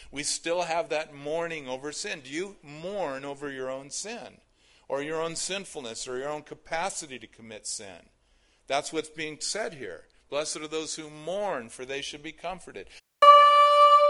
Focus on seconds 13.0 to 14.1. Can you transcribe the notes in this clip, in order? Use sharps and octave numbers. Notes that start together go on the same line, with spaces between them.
D5